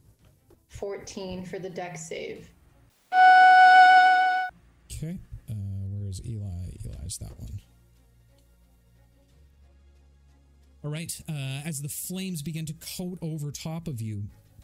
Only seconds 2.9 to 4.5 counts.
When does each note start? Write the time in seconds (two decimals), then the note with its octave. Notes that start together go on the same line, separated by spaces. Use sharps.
3.14 F#5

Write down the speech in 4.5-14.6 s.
Okay. Uh, where is Eli? Eli's that one. All right. Uh, as the flames begin to coat over top of you,